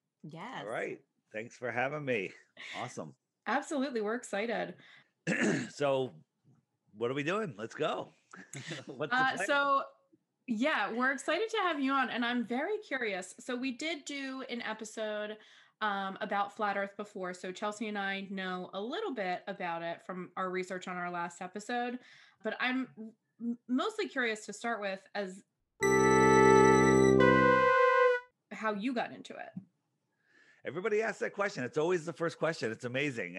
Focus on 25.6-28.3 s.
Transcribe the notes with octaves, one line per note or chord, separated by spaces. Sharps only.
C2 G4 A4 B6
B4 C5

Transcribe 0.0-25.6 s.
Yes. All right. Thanks for having me. Awesome. Absolutely, we're excited. so what are we doing? Let's go. Uh, so Yeah, we're excited to have you on, and I'm very curious. So we did do an episode um, about flat Earth before, so Chelsea and I know a little bit about it from our research on our last episode. But I'm mostly curious to start with as